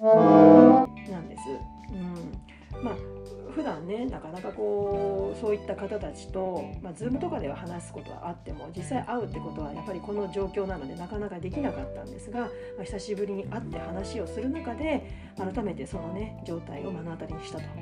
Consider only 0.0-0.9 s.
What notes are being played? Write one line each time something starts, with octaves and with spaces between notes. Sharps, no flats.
A3
G#2 E3 A#3
B3
C4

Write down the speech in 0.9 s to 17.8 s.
なんです。うんまあ 普段ねなかなかこうそういった方たちと、まあ、Zoom とかでは話すことはあっても実際会うってことはやっぱりこの状況なのでなかなかできなかったんですが、ま あ、久しぶりに会って話をする中で改めてそのね状態を目の当たりにしたと